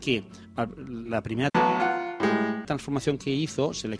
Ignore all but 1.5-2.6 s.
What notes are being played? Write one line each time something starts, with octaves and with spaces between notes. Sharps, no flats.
A1 F#3 B3 F#4 A5
F4 F#5
A2 G3 G#3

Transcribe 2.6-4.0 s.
transformación que hizo se le